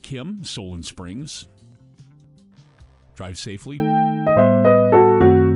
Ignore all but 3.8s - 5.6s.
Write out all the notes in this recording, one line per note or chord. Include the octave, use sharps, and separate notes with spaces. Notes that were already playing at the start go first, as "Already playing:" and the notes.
Already playing: D#3 A3 D#4 A4 G5
D#5
A2 G3 B3 C5 E5
B4 D#5
F#4 A4
F#2 D#3 A3 C4 F#4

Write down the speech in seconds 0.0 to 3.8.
Kim, Solon Springs. Drive safely.